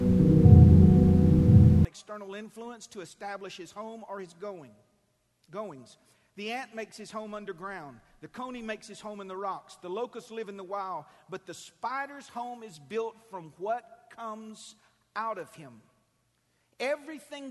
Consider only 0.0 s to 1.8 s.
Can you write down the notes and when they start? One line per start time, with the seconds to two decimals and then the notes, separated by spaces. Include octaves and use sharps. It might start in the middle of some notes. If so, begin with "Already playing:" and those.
Already playing: G#2 F#3 B3
0.19 D#3
0.44 G#2
0.71 F#3
0.96 B3
1.22 D#3
1.48 G#2